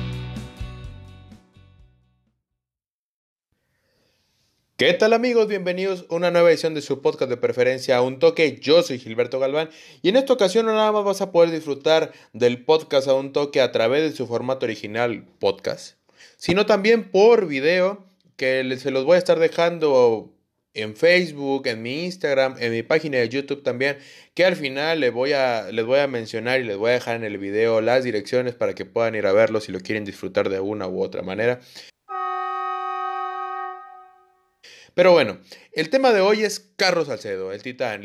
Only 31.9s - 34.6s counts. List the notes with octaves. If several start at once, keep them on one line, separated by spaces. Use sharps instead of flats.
F#4 G5 D#6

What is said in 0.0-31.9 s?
¿Qué tal amigos? Bienvenidos a una nueva edición de su podcast de preferencia a un toque. Yo soy Gilberto Galván y en esta ocasión no nada más vas a poder disfrutar del podcast a un toque a través de su formato original podcast, sino también por video que se los voy a estar dejando en Facebook, en mi Instagram, en mi página de YouTube también, que al final les voy a, les voy a mencionar y les voy a dejar en el video las direcciones para que puedan ir a verlo si lo quieren disfrutar de una u otra manera.